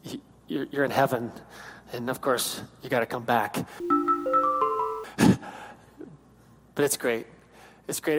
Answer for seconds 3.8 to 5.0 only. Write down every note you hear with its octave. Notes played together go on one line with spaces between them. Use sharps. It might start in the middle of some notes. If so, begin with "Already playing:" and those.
Already playing: F4
D4 E6
E6
C5
E6
D6
A4 C6
B5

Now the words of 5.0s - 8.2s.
but it's great. It's great.